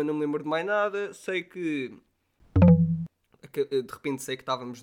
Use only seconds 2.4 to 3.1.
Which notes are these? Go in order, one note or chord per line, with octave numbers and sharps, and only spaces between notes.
F#2
F3
E3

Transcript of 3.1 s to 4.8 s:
que, De repente, sei que estávamos